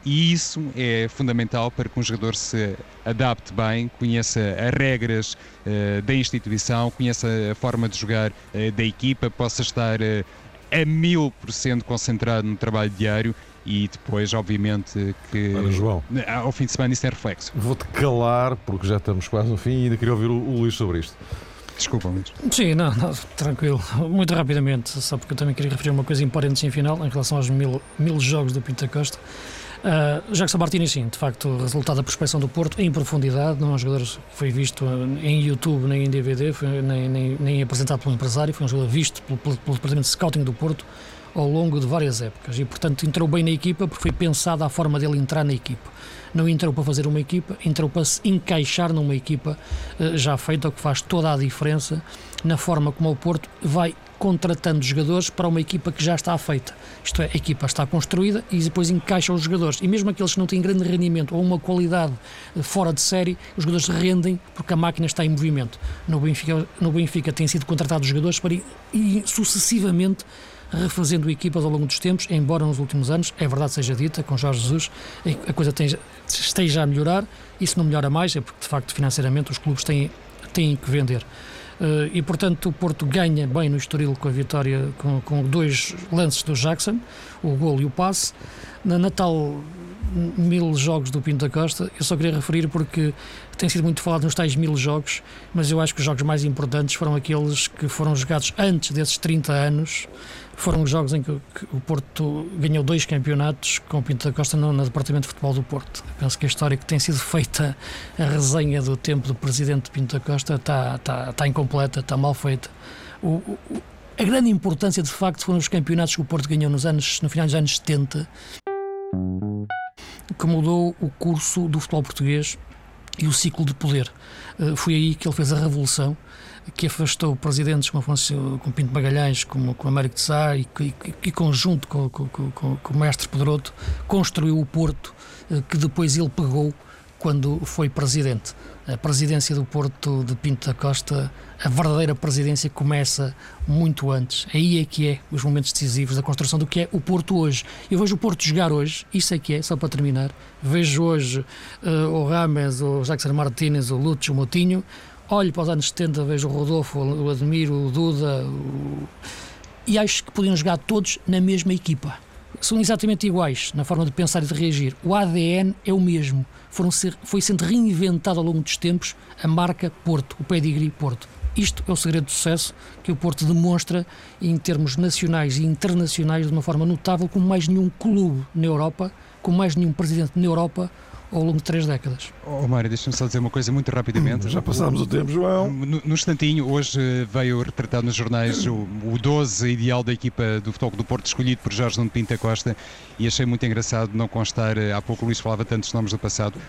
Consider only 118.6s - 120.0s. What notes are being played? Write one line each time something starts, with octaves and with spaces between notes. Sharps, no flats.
G4
F#2
G#2
F#5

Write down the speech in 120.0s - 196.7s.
que mudou o curso do futebol português e o ciclo de poder. Uh, foi aí que ele fez a revolução que afastou presidentes como Afonso, com Pinto Magalhães, como com Américo de Sá e que, conjunto com, com, com, com o mestre Pedroto construiu o Porto uh, que depois ele pegou quando foi presidente. A presidência do Porto de Pinto da Costa, a verdadeira presidência começa muito antes. Aí é que é os momentos decisivos da construção do que é o Porto hoje. Eu vejo o Porto jogar hoje, isso é que é, só para terminar. Vejo hoje uh, o Rames, o Jackson Martínez, o Lúcio, o Motinho. Olho para os anos 70, vejo o Rodolfo, o Admiro, o Duda. O... E acho que podiam jogar todos na mesma equipa são exatamente iguais na forma de pensar e de reagir. O ADN é o mesmo. Ser, foi sendo reinventado ao longo dos tempos a marca Porto, o pedigree Porto. Isto é o segredo do sucesso que o Porto demonstra em termos nacionais e internacionais de uma forma notável, como mais nenhum clube na Europa, como mais nenhum presidente na Europa ao longo de três décadas. Oh, Mário, deixa-me só dizer uma coisa muito rapidamente. Já passámos o, o tempo, João. No, no, instantinho, hoje veio retratado nos jornais o, o 12 ideal da equipa do Futebol do Porto, escolhido por Jorge Nuno Pinta Costa, e achei muito engraçado não constar, há pouco o Luís falava tantos nomes do passado,